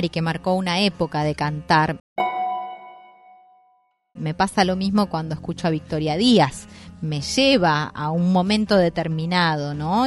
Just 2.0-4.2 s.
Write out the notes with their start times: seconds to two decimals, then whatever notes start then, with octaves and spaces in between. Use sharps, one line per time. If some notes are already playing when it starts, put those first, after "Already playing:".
2.18 F#5 B5